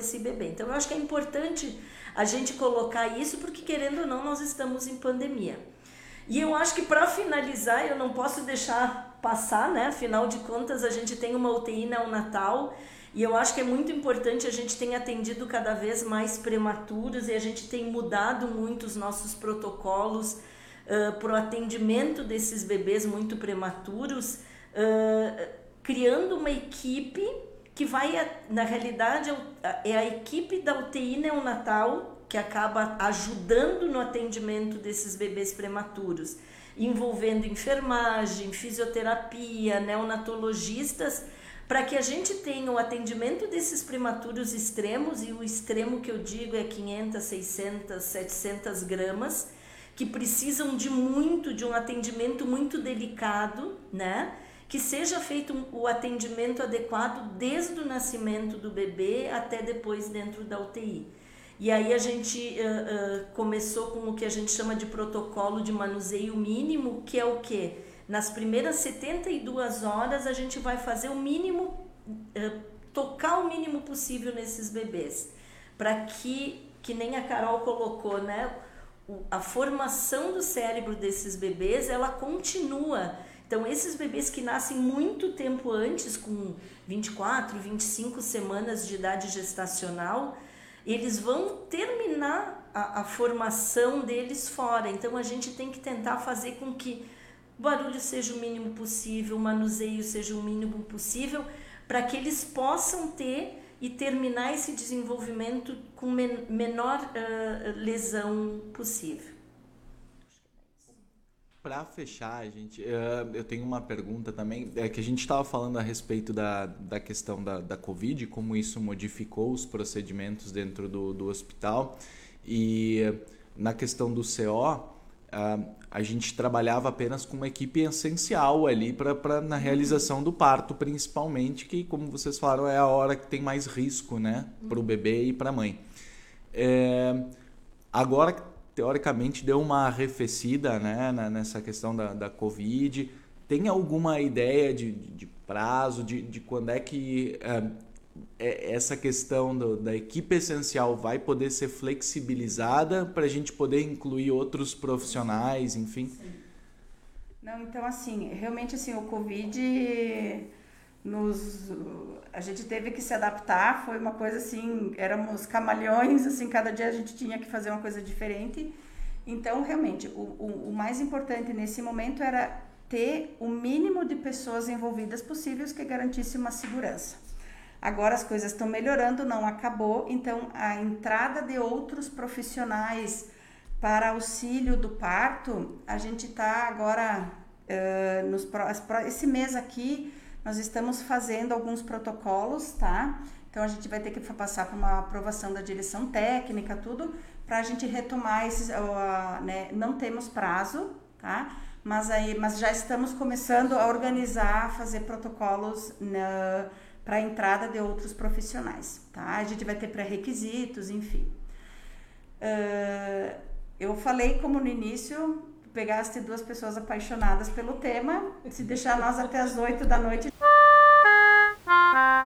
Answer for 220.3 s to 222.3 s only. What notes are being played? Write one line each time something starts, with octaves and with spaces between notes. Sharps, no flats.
D5
G#4
F4
C4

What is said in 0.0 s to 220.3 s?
esse bebê. Então eu acho que é importante a gente colocar isso, porque querendo ou não, nós estamos em pandemia. E eu acho que para finalizar, eu não posso deixar passar, né? Afinal de contas, a gente tem uma UTI Natal e eu acho que é muito importante a gente tem atendido cada vez mais prematuros e a gente tem mudado muito os nossos protocolos uh, para o atendimento desses bebês muito prematuros, uh, criando uma equipe que vai, na realidade, é a equipe da UTI neonatal que acaba ajudando no atendimento desses bebês prematuros, envolvendo enfermagem, fisioterapia, neonatologistas, para que a gente tenha o atendimento desses prematuros extremos, e o extremo que eu digo é 500, 600, 700 gramas, que precisam de muito, de um atendimento muito delicado, né? que seja feito o atendimento adequado desde o nascimento do bebê até depois dentro da UTI. E aí a gente uh, uh, começou com o que a gente chama de protocolo de manuseio mínimo, que é o que? Nas primeiras 72 horas a gente vai fazer o mínimo, uh, tocar o mínimo possível nesses bebês, para que, que nem a Carol colocou, né? a formação do cérebro desses bebês ela continua. Então, esses bebês que nascem muito tempo antes, com 24, 25 semanas de idade gestacional, eles vão terminar a, a formação deles fora. Então, a gente tem que tentar fazer com que o barulho seja o mínimo possível, o manuseio seja o mínimo possível, para que eles possam ter e terminar esse desenvolvimento com men menor uh, lesão possível. Para fechar, gente, uh, eu tenho uma pergunta também, é que a gente estava falando a respeito da, da questão da, da Covid, como isso modificou os procedimentos dentro do, do hospital, e na questão do CO, a gente trabalhava apenas com uma equipe essencial ali para na realização do parto, principalmente, que, como vocês falaram, é a hora que tem mais risco né, para o bebê e para a mãe. É, agora, teoricamente, deu uma arrefecida né, nessa questão da, da Covid. Tem alguma ideia de, de prazo, de, de quando é que é, essa questão do, da equipe essencial vai poder ser flexibilizada para a gente poder incluir outros profissionais, enfim? Não, então assim, realmente assim, o Covid nos a gente teve que se adaptar, foi uma coisa assim, éramos camaleões, assim, cada dia a gente tinha que fazer uma coisa diferente. Então, realmente, o, o, o mais importante nesse momento era ter o mínimo de pessoas envolvidas possíveis que garantisse uma segurança. Agora as coisas estão melhorando, não acabou, então a entrada de outros profissionais para auxílio do parto, a gente está agora, uh, nos, esse mês aqui, nós estamos fazendo alguns protocolos, tá? Então a gente vai ter que passar por uma aprovação da direção técnica, tudo, para a gente retomar esses. Uh, né? Não temos prazo, tá? Mas, aí, mas já estamos começando a organizar, fazer protocolos na para a entrada de outros profissionais, tá? A gente vai ter pré-requisitos, enfim. Uh, eu falei como no início, pegaste duas pessoas apaixonadas pelo tema, se deixar nós até as oito da noite a